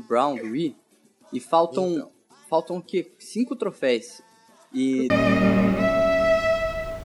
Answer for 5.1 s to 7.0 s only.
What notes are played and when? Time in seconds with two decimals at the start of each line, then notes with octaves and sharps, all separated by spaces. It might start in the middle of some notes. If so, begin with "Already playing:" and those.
Already playing: A#2 G3 C#4 D#5
5.79 E5